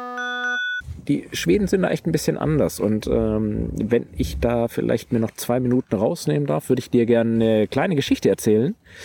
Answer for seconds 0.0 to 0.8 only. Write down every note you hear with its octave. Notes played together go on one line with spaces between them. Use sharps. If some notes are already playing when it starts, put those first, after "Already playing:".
Already playing: B3
F#6
F#6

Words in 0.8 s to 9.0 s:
die Schweden sind da echt ein bisschen anders. Und ähm, wenn ich da vielleicht mir noch zwei Minuten rausnehmen darf, würde ich dir gerne eine kleine Geschichte erzählen